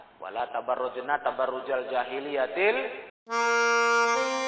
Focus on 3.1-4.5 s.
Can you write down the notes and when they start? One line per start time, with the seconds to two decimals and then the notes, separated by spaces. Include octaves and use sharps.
3.29 A#3
4.06 A#3
4.16 C4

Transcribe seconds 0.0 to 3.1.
wala tabarrujna tabarrujal jahiliyatil